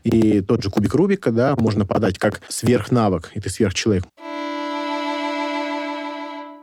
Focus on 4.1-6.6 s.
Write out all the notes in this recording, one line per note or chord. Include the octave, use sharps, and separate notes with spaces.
D4 E4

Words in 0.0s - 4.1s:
И тот же кубик Рубика, да, можно подать как сверхнавык, и ты сверхчеловек.